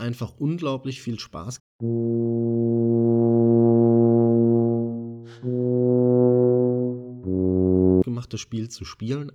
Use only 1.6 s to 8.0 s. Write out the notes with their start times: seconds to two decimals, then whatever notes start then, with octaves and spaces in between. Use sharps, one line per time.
1.82 A#2
5.44 B2
7.26 F#2